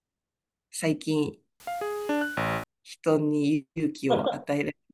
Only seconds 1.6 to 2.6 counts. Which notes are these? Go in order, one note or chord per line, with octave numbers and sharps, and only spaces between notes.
F5
G#4
D4
F#6
A1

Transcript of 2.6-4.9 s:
人に勇気を与えられる